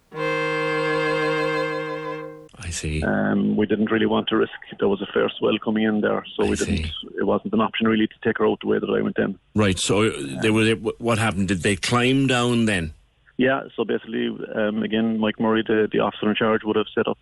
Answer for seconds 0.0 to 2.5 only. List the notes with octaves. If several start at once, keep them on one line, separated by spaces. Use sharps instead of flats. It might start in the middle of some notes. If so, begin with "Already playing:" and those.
D#3 C5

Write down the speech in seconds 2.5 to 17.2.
I see. Um, we didn't really want to risk. There was a fair swell coming in there, so we didn't. It wasn't an option really to take her out the way that I went in. Right. So they were. What happened? Did they climb down then? Yeah. So basically, um, again, Mike Murray, the, the officer in charge, would have set up,